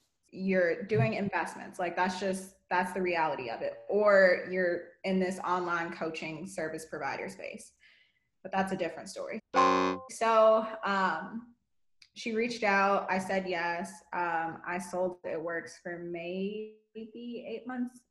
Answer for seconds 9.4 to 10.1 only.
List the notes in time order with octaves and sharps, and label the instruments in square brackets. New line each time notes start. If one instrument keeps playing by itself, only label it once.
[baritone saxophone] F#2 [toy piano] C5 G5 C6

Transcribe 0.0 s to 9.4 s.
you're doing investments. Like that's just that's the reality of it. Or you're in this online coaching service provider space. But that's a different story.